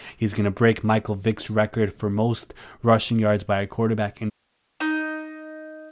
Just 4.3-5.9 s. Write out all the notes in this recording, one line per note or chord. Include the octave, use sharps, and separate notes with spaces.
D#4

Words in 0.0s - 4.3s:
He's going to break Michael Vick's record for most rushing yards by a quarterback in